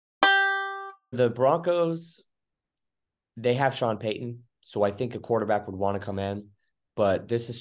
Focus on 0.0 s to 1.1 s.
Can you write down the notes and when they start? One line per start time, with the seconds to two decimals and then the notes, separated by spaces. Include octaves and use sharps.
0.23 G4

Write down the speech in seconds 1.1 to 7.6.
the Broncos, they have Sean Payton, so I think a quarterback would want to come in. But this is